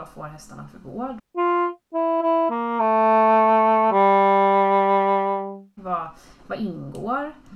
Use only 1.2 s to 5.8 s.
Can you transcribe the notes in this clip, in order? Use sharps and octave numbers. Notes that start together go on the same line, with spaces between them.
F4
E4
E4
A#3
A3
G3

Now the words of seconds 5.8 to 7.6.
Vad, vad ingår?